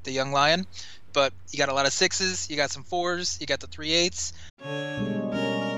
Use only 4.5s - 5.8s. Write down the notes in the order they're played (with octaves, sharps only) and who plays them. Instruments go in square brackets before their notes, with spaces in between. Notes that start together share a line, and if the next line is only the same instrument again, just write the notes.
[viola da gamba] D3 C#5
[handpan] B2 G3 G#3
[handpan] G3 C#4 [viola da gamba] A#4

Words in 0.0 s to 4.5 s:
the young lion. But you got a lot of sixes, you got some fours, you got the three eights.